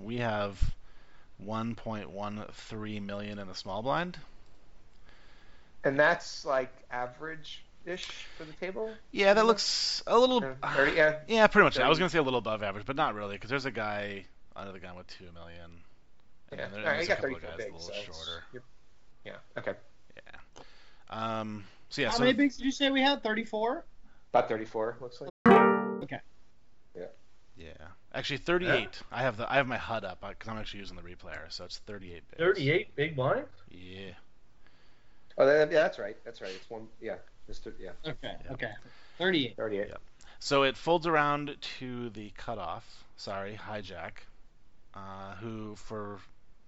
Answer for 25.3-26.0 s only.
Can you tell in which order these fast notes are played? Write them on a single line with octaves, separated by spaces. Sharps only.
A#3 G3 G4 A4 A#4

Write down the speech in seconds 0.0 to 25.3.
We have 1.13 million in the small blind. And that's like average-ish for the table. Yeah, that looks a little. Uh, Thirty, yeah. Yeah, pretty much. I was gonna say a little above average, but not really, because there's a guy under the gun with two million. And Yeah. then there- All right, there's got couple of 34 guys big, a little so it's- shorter. Yeah. Okay. Yeah. Um. So yeah. How so many bigs did you say we had? 34? About 34 looks like.